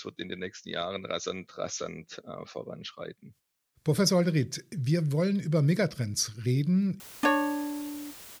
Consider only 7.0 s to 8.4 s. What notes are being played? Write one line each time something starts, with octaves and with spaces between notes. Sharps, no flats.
D4 C#5